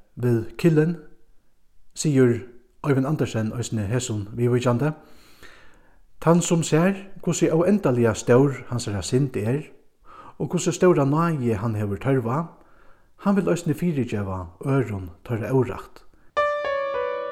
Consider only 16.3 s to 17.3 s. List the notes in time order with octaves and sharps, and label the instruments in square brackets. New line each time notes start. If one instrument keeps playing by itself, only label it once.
[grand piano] D5
C#5
B4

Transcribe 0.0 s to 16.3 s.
ved killen sier Øyvind Andersen òsne hesson vi vujande, Tann som ser hvordan av endaliga stør hans er sint er, og hvordan større nage han hever tørva, han vil òsne fyrigjeva øron tørre aurakt,